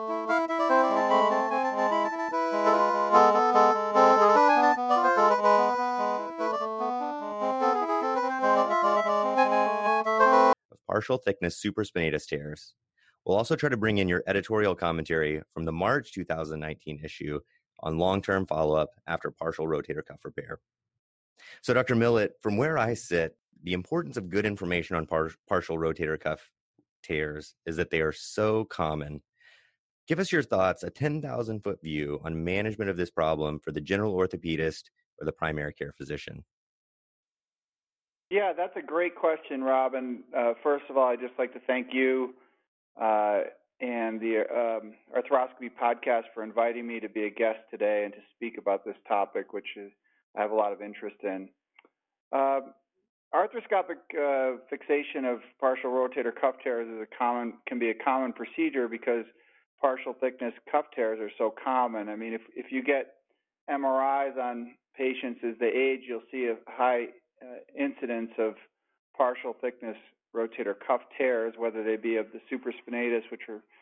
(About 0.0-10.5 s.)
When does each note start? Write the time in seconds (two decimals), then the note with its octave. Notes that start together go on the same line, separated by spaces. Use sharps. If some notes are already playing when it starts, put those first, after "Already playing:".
Already playing: A3
0.09 E4
0.28 E4 F5
0.49 E4 E5
0.59 D5
0.69 C4 C5
0.83 D5
0.89 G#3
0.96 A5
1.10 A3 B5
1.30 C4 A5
1.50 C4 G#5
1.64 A5
1.71 G#3
1.78 A5
1.91 E4 B5
2.04 A5
2.11 E4
2.19 A5
2.32 E4 B4
2.52 G#3
2.66 A4
2.72 F4 B4
2.93 G#3
3.13 B3 A4
3.34 B3 A4
3.54 G#3 A4
3.74 G#3
3.95 C4 A4
4.15 G#3
4.21 G#4
4.28 A4
4.35 D4 B4
4.48 G#5
4.56 B3
4.63 A5
4.76 B3
4.90 D5
4.96 F4
5.04 C5
5.17 G#3 A4
5.30 B4
5.37 G#3
5.44 B4
5.58 B3
5.78 B3
5.98 G#3
6.19 E4
6.39 A3 B4
6.52 D5
6.59 A3
6.80 B3
7.00 D4
7.20 G#3
7.41 C4
7.61 B3 A4
7.74 G#4
7.81 E4
7.88 G#4
8.02 C4 A4
8.15 B4
8.22 C4
8.29 C5
8.42 G#3 C5
8.56 D5
8.63 F4
8.70 E5
8.83 G#3 D5
8.96 E5
9.04 G#3 D5
9.24 C4
9.37 G#5
9.44 G#3
9.51 G#5
9.65 A3
9.85 A3
10.05 A3 E5
10.19 C5
10.26 C4
10.32 B4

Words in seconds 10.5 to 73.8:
of Partial Thickness Supraspinatus Tears. We'll also try to bring in your editorial commentary from the March 2019 issue on long term follow up after partial rotator cuff repair. So, Dr. Millett, from where I sit, the importance of good information on par- partial rotator cuff tears is that they are so common Give us your thoughts, a 10,000 foot view on management of this problem for the general orthopedist or the primary care physician. Yeah, that's a great question, Robin. Uh, first of all, I'd just like to thank you uh, and the um, Arthroscopy podcast for inviting me to be a guest today and to speak about this topic, which is, I have a lot of interest in. Uh, arthroscopic uh, fixation of partial rotator cuff tears is a common can be a common procedure because partial thickness cuff tears are so common. I mean, if if you get MRIs on patients as they age, you'll see a high uh, incidence of partial thickness rotator cuff tears, whether they be of the supraspinatus, which we're